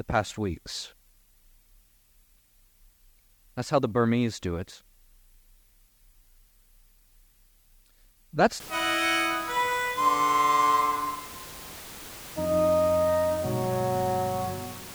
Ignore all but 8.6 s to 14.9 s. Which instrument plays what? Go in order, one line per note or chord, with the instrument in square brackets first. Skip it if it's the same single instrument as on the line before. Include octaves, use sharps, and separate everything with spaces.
[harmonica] E4 D#5 F#5
B4
D3 C6
[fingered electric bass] F2 [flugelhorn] D#4
[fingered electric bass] G1 B2 G#3 [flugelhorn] F#3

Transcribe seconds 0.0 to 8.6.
the past weeks. That's how the Burmese do it. That's